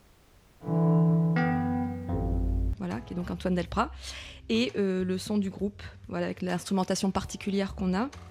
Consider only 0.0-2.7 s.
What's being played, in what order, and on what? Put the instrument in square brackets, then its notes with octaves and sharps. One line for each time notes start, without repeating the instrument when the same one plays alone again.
[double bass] D3 E3
[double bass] F#2 [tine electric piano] B3 G5
[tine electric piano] G#1 F2